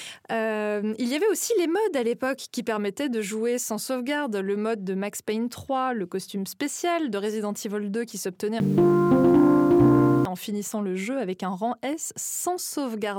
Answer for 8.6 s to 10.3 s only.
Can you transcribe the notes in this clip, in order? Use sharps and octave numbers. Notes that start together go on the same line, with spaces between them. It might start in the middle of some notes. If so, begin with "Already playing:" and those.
Already playing: D3 G3 A#3
F4
C4
F4
D4
F4
C3 A#3 D4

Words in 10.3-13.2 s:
en finissant le jeu avec un rang S sans